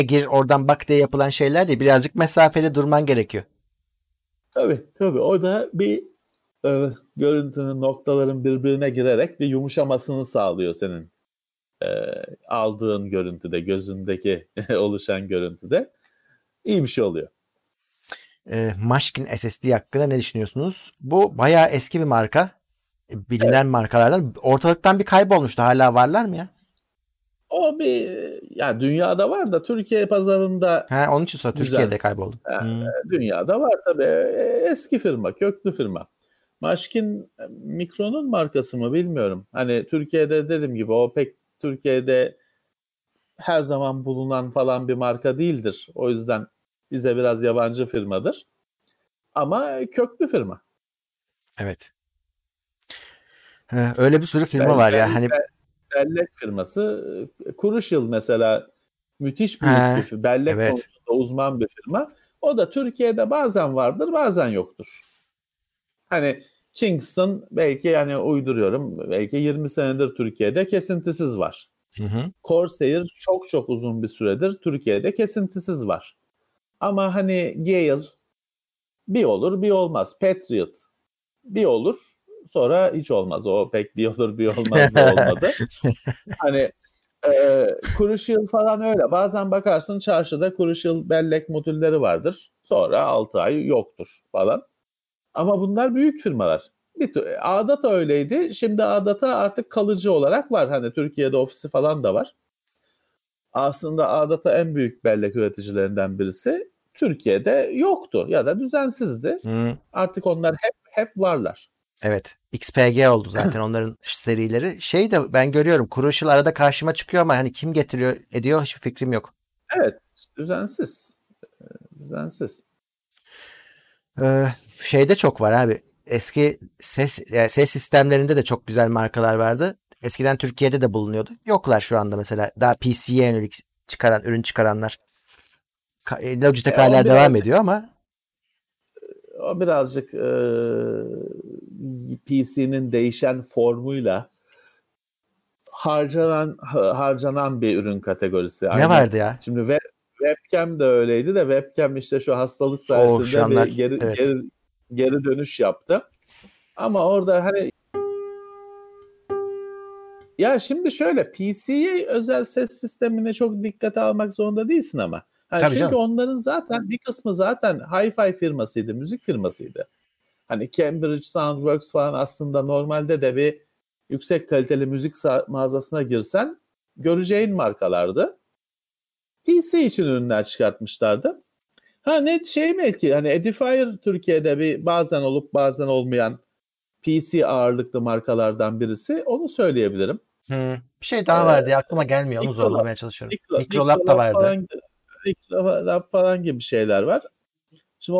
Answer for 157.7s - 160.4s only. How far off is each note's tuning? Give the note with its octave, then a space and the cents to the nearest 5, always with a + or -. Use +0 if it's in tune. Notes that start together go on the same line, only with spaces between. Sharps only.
G4 +45
G4 +20